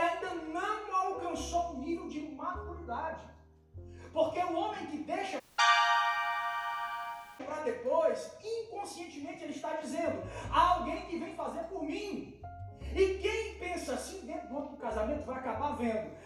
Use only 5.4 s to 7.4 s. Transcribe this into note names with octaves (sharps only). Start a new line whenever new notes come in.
F5 G#5 A#5 D6 F#6 G6